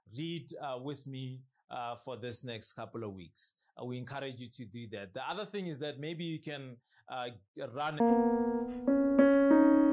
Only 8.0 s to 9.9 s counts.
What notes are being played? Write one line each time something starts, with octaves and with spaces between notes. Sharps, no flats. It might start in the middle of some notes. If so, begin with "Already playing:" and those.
Already playing: A#3
B3
C#4
C#4
D#4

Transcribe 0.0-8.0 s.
read uh, with me for this next couple of weeks?" we encourage you to do that. The other thing is that maybe you can run